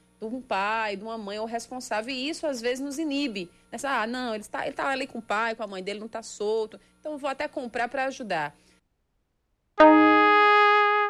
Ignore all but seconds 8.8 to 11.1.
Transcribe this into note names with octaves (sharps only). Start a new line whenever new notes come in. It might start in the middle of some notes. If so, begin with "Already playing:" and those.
D#4 G#4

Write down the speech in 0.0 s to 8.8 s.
de um pai, de uma mãe ou responsável, e isso às vezes nos inibe. Nessa, ah, não, ele está ele tá ali com o pai, com a mãe dele, não está solto, então vou até comprar para ajudar.